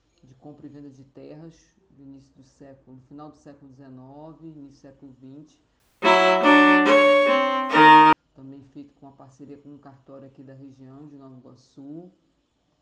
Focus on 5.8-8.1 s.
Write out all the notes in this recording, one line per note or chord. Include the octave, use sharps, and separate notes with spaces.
F#3 E4
F#3 D4
C#5
C4
D#3 A#4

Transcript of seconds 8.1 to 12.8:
também feito com a parceria com um cartório aqui da região de Nova Iguaçu.